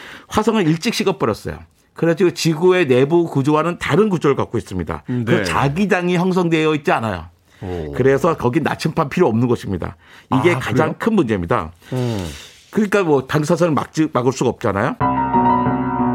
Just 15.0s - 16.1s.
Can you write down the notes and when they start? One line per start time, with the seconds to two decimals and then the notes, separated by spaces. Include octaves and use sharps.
15.01 C2 B5
15.17 A#5
15.33 B2 F#3 A#5
15.45 A#5
15.49 B5
15.66 C2
15.98 B2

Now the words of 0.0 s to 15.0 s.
화성은 일찍 식어버렸어요. 그래서 지구의 내부 구조와는 다른 구조를 갖고 있습니다. 그 네. 그 자기장이 형성되어 있지 않아요. 오. 그래서 거기 나침반 필요 없는 곳입니다. 이게 아, 가장 그래요? 큰 문제입니다. 음. 그러니까 뭐 방사선을 막지 막을 수가 없잖아요.